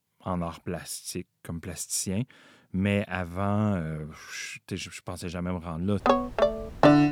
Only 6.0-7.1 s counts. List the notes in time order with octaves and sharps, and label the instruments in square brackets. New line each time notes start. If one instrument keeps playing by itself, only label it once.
[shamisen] B3 C#5
A3 D5
[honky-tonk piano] D3 [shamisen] E4 D5